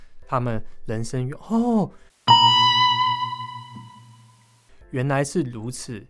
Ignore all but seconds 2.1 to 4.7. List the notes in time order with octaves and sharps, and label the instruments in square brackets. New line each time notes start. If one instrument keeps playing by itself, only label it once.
[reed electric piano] A#2 A#5 [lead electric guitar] B5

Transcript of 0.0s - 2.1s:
他们人生哦，